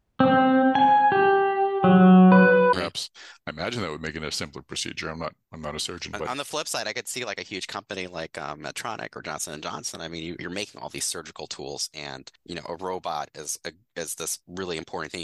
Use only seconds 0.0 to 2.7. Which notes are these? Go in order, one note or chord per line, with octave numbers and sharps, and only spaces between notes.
C4
G#5
G4
F#3
B4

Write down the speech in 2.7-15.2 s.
perhaps I imagine that would make it a simpler procedure. I'm not I'm not a surgeon, On- but On the flip side, I could see like a huge company like um, Medtronic or Johnson and Johnson. I mean, you, you're making all these surgical tools, and you know, a robot is a, is this really important thing.